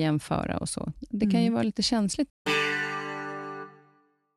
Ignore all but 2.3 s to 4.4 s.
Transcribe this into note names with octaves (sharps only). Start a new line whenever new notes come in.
D3 G3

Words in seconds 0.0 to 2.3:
jämföra och så. Det kan mm. ju vara lite känsligt